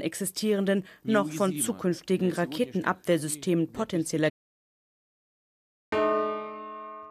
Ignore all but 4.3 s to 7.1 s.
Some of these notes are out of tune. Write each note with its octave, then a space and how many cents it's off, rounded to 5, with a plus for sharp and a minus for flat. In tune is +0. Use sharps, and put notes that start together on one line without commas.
A3 -45 D#4 -35